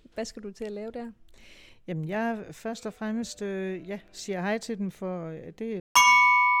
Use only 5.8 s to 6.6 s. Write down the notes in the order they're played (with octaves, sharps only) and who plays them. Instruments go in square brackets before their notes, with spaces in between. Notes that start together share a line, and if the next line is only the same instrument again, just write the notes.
[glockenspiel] B5 D6 C#7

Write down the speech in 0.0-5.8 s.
Hvad skal du til at lave der? Jamen, jeg først og fremmest øh, ja, siger hej til dem, for øh, det er